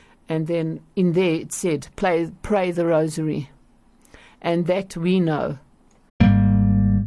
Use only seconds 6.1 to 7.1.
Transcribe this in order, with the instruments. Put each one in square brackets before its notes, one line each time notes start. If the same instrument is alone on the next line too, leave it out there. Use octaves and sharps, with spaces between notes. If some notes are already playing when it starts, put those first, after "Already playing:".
[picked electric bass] G#1 G#2 G3 A#3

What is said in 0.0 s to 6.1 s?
and then in there it said, "Play, pray the rosary," and that we know,